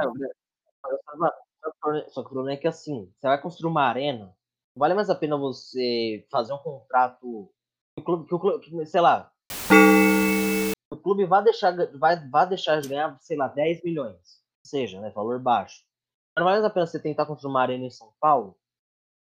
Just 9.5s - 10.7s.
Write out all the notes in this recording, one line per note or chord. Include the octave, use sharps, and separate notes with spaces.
G3 D#4 A4 C#7 E7